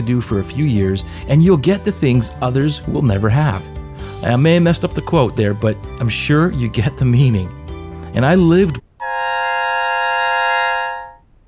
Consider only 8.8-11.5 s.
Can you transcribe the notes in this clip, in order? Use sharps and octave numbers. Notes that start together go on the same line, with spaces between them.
C5 F5 G#5 A#5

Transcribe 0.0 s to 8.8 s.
do for a few years, and you'll get the things others will never have. I may have messed up the quote there, but I'm sure you get the meaning. And I lived